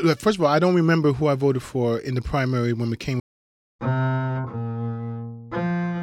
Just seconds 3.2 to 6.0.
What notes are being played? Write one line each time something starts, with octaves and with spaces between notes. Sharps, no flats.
C3
A#2
F3